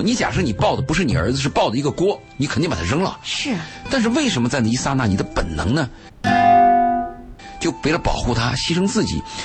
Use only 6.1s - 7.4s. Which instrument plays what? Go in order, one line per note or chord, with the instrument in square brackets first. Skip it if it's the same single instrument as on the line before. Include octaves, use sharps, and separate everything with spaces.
[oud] B3 F4 G4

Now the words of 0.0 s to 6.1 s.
你假设你抱的不是你儿子，是抱的一个锅，你肯定把它扔了。是啊，但是为什么在那一刹那，你的本能呢，